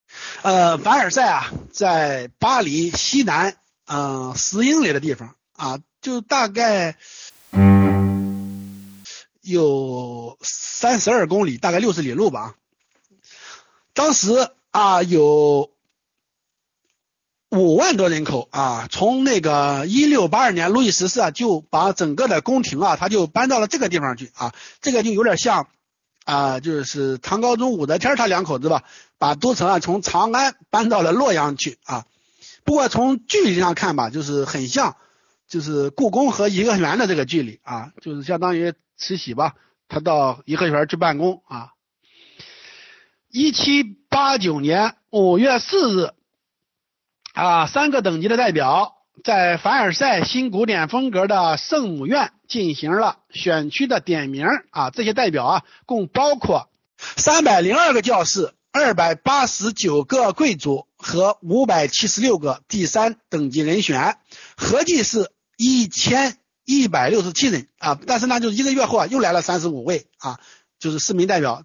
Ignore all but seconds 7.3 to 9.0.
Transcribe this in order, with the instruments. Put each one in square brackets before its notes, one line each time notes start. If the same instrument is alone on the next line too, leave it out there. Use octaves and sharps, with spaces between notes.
[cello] G2